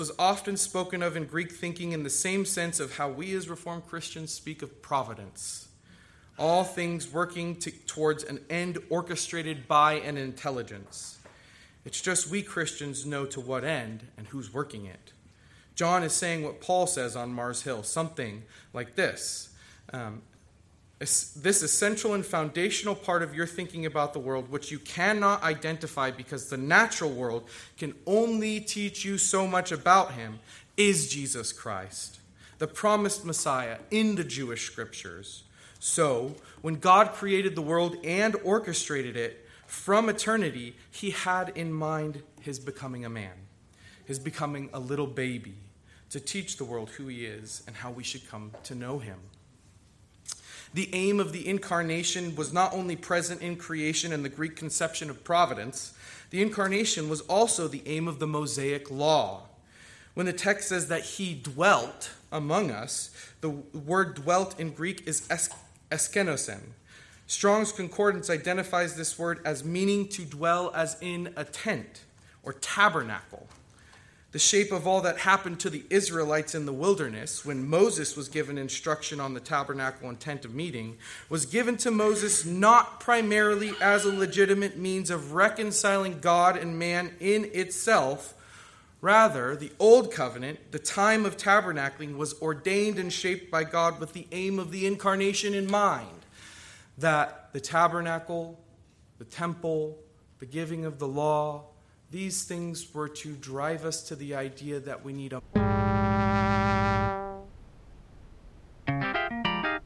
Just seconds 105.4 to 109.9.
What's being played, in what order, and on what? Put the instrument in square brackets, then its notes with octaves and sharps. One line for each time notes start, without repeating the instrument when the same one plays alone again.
[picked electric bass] A#1 G#2 G#3 [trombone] G3
[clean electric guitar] C#3
G3 C4 G4
F4 G4 G#4 E5 F5 G5
A#3
F3 G3 G#3 D5 A#5 B5
D#4 G4 G#4 D#5 F5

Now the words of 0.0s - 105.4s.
was often spoken of in Greek thinking in the same sense of how we as Reformed Christians speak of providence. All things working to, towards an end orchestrated by an intelligence. It's just we Christians know to what end and who's working it. John is saying what Paul says on Mars Hill, something like this. Um, this essential and foundational part of your thinking about the world, which you cannot identify because the natural world can only teach you so much about him, is Jesus Christ, the promised Messiah in the Jewish scriptures. So, when God created the world and orchestrated it from eternity, he had in mind his becoming a man, his becoming a little baby, to teach the world who he is and how we should come to know him. The aim of the incarnation was not only present in creation and the Greek conception of providence, the incarnation was also the aim of the Mosaic law. When the text says that he dwelt among us, the word dwelt in Greek is es- eskenosen. Strong's Concordance identifies this word as meaning to dwell as in a tent or tabernacle. The shape of all that happened to the Israelites in the wilderness when Moses was given instruction on the tabernacle and tent of meeting was given to Moses not primarily as a legitimate means of reconciling God and man in itself. Rather, the Old Covenant, the time of tabernacling, was ordained and shaped by God with the aim of the incarnation in mind that the tabernacle, the temple, the giving of the law, these things were to drive us to the idea that we need a